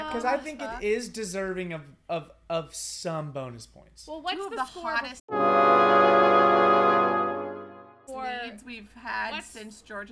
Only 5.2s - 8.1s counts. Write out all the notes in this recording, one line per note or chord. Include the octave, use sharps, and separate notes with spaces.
G2 B2 C#4 F4 G#4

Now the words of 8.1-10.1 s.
before? leads we've had What's- since George